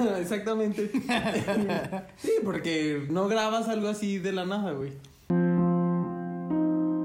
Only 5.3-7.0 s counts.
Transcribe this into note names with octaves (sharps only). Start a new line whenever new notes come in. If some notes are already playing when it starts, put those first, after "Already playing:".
Already playing: F3 C4
F3
F3
D#4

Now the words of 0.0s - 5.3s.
Exactamente. sí, porque no grabas algo así de la nada, güey.